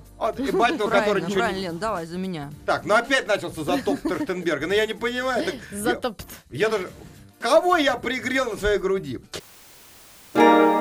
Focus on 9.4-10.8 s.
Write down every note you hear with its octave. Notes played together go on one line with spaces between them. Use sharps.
G3 A#3 D#4 G#4 A#4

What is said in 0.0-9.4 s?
Вот, и Батькова, который ничего правильно, не... Лен, давай за меня. Так, ну опять начался затоп Трахтенберга. Но я не понимаю. так я- Затопт. Я даже... Кого я пригрел на своей груди?